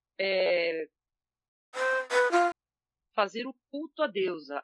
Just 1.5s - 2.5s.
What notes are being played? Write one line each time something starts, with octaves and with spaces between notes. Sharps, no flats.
C5
B4
F4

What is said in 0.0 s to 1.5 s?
é,